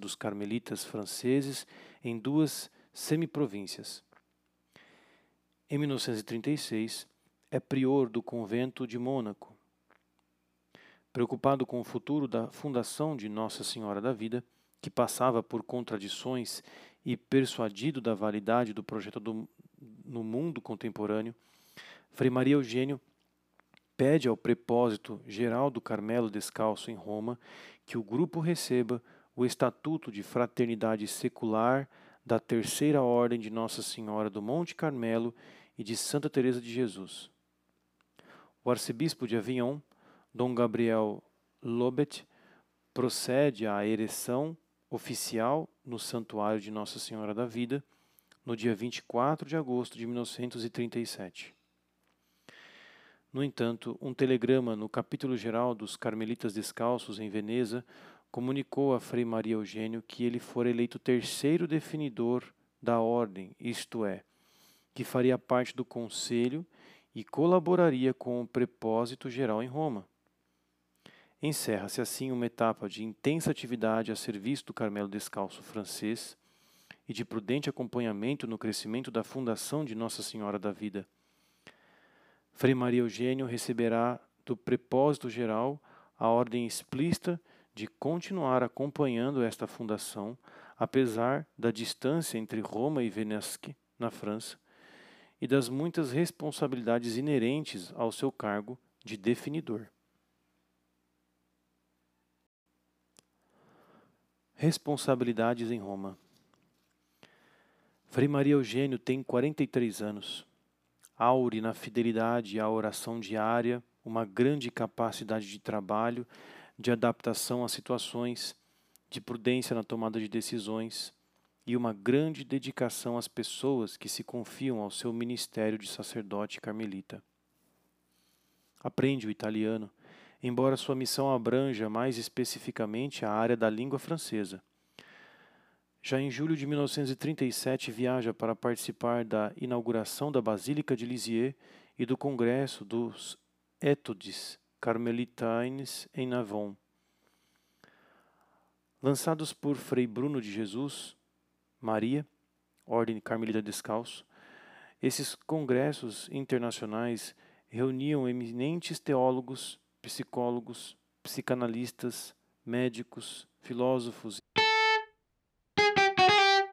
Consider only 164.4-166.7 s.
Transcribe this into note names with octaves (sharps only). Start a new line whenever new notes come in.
A4
G#4
G4
F#4
G#4
G4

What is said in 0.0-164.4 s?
dos carmelitas franceses em duas semiprovíncias. Em 1936, é prior do convento de Mônaco. Preocupado com o futuro da fundação de Nossa Senhora da Vida, que passava por contradições e persuadido da validade do projeto do, no mundo contemporâneo, Frei Maria Eugênio pede ao prepósito geral do Carmelo Descalço em Roma que o grupo receba o Estatuto de Fraternidade Secular da Terceira Ordem de Nossa Senhora do Monte Carmelo e de Santa Teresa de Jesus. O arcebispo de Avignon, Dom Gabriel Lobet, procede à ereção oficial no Santuário de Nossa Senhora da Vida no dia 24 de agosto de 1937. No entanto, um telegrama no capítulo geral dos Carmelitas Descalços em Veneza comunicou a Frei Maria Eugênio que ele fora eleito terceiro definidor da ordem, isto é, que faria parte do conselho e colaboraria com o prepósito geral em Roma. Encerra-se assim uma etapa de intensa atividade a serviço do Carmelo Descalço francês e de prudente acompanhamento no crescimento da fundação de Nossa Senhora da Vida Frei Maria Eugênio receberá do prepósito geral a ordem explícita de continuar acompanhando esta fundação, apesar da distância entre Roma e Venesque, na França, e das muitas responsabilidades inerentes ao seu cargo de definidor. Responsabilidades em Roma. Frei Maria Eugênio tem 43 anos aure na fidelidade à oração diária, uma grande capacidade de trabalho, de adaptação às situações, de prudência na tomada de decisões e uma grande dedicação às pessoas que se confiam ao seu ministério de sacerdote carmelita. Aprende o italiano, embora sua missão abranja mais especificamente a área da língua francesa. Já em julho de 1937 viaja para participar da inauguração da Basílica de Lisieux e do Congresso dos Études Carmelitaines em Navon. Lançados por Frei Bruno de Jesus, Maria, Ordem Carmelita Descalço, esses congressos internacionais reuniam eminentes teólogos, psicólogos, psicanalistas, médicos, filósofos